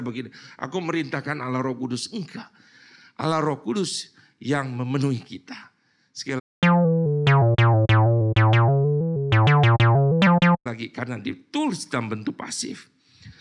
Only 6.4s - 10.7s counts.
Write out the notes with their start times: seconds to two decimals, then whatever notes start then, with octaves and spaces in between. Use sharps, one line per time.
6.63 F3
6.85 E3
7.06 D3
7.27 C#3
7.42 A#2
7.58 A#2
7.73 A2
7.89 A2
8.06 A#2
8.21 A2
8.36 A2
8.53 A#2
8.68 C#3
8.84 D3
9.00 E3
9.16 C#3
9.32 A2
9.47 D3
9.63 A#2
9.80 A#2
9.95 C#3
10.11 E3
10.22 G3
10.27 F3
10.42 F3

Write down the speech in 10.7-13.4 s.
lagi, karena ditulis dalam bentuk pasif.